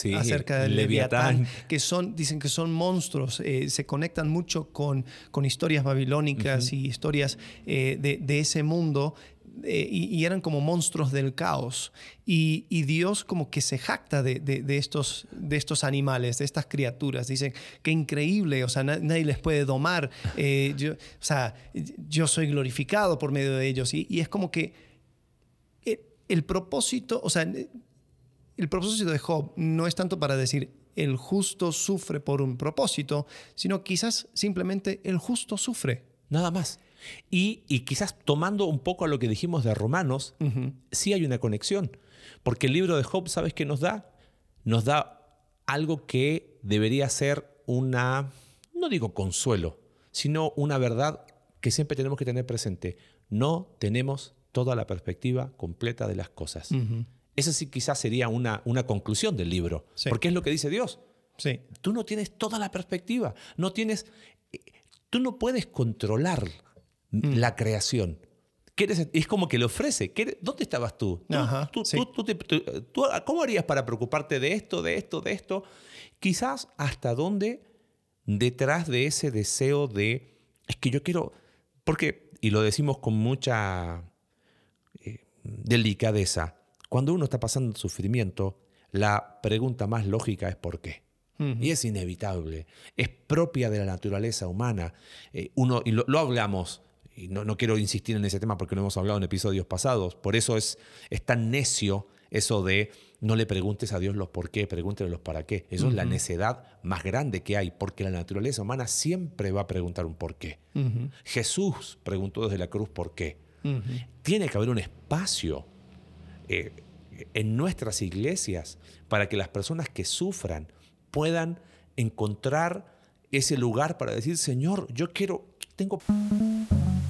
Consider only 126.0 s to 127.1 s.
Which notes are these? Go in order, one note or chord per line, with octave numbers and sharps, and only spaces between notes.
G#3
G#3
A3
F2 C#3 G#3
F3
F#3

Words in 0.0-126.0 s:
acerca de Leviatán, que son, dicen que son monstruos, eh, se conectan mucho con, con historias babilónicas y historias eh, de, de, ese mundo eh, y, eran como monstruos del caos. Y, Dios como que se jacta de, estos, de estos animales, de estas criaturas. Dice, qué increíble, o sea, nadie les puede domar. Eh, yo, o sea, yo soy glorificado por medio de ellos. Y, es como que eh, el, propósito, o sea, el propósito de Job no es tanto para decir, el justo sufre por un propósito, sino quizás simplemente el justo sufre. Nada más. Y, quizás tomando un poco a lo que dijimos de Romanos, sí hay una conexión. Porque el libro de Job, ¿sabes qué nos da? Nos da algo que debería ser una, no digo consuelo, sino una verdad que siempre tenemos que tener presente. No tenemos toda la perspectiva completa de las cosas. Esa sí quizás sería una, una conclusión del libro, porque es lo que dice Dios. Sí. Tú no tienes toda la perspectiva, no tienes, eh, tú no puedes controlar Mm. la creación. Es como que le ofrece. ¿Dónde estabas tú? ¿Cómo harías para preocuparte de esto, de esto, de esto? Quizás hasta dónde detrás de ese deseo de, es que yo quiero, porque, y lo decimos con mucha eh, delicadeza, cuando uno está pasando sufrimiento, la pregunta más lógica es ¿por qué? Y es inevitable, es propia de la naturaleza humana. Eh, uno, y lo hablamos y no, quiero insistir en ese tema porque lo hemos hablado en episodios pasados, por eso es, es tan necio eso de no le preguntes a Dios los por qué, pregúntele los para qué. Eso es la necedad más grande que hay, porque la naturaleza humana siempre va a preguntar un por qué. Jesús preguntó desde la cruz por qué. Tiene que haber un espacio eh, en nuestras iglesias para que las personas que sufran puedan encontrar ese lugar para decir, Señor, yo quiero, tengo